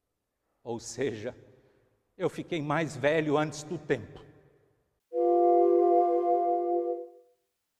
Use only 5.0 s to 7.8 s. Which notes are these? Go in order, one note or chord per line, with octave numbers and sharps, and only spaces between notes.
F4 G4 B4 F5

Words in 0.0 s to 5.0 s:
Ou seja, eu fiquei mais velho antes do tempo